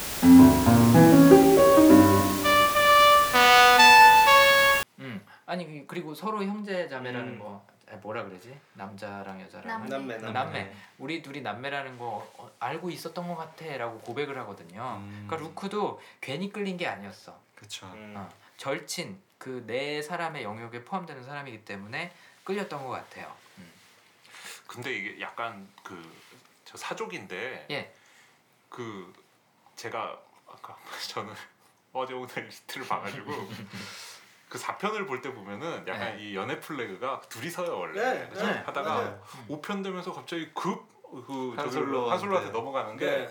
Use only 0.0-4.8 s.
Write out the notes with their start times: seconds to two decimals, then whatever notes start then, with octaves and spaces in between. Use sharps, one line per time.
0.22 F2
0.39 D2
0.66 A#2
0.94 E3
1.12 C#4
1.31 G4
1.57 C#5
1.77 D#4
1.90 G2
2.44 D5
2.75 D5
3.34 B3
3.78 A5
4.27 C#5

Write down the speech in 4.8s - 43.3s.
음 아니 그- 그리고 서로 형제 자매라는 음. 거 아, 뭐라 그러지 남자랑 여자랑 남매. 남매 남매. 남매 우리 둘이 남매라는 거 어, 알고 있었던 것 같아라고 고백을 하거든요. 음. 그러니까 루크도 괜히 끌린 게 아니었어. 그쵸. 음. 어, 절친 그 내 사람의 영역에 포함되는 사람이기 때문에 끌렸던 것 같아요. 음. 근데 이게 약간 그 저 사족인데 예, 그 제가 아까 저는 어제 오늘 리스트를 봐가지고 그 4편을 볼 때 보면은 약간 네. 이 연애 flag가 둘이서요 원래 네, 그래서 네, 하다가 맞아요. 5편 되면서 갑자기 급그 한솔로한테. 한솔로한테 넘어가는 게 네.